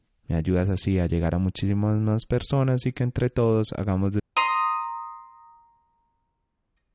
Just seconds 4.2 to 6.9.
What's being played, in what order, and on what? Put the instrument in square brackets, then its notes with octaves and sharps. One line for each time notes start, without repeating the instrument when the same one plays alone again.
[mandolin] A#5 C6 D#6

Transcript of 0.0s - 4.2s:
Me ayudas así a llegar a muchísimas más personas y que entre todos hagamos de